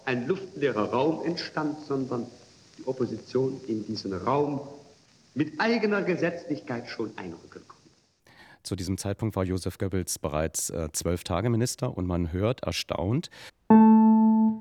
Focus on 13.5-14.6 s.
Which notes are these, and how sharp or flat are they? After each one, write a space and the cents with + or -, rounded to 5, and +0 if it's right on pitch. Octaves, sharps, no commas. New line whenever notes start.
A3 +0 A5 +0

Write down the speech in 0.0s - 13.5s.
ein luftleerer Raum entstand, sondern die Opposition in diesen Raum mit eigener Gesetzlichkeit schon einrücken konnte. Zu diesem Zeitpunkt war Josef Goebbels bereits äh, zwölf Tage Minister und man hört erstaunt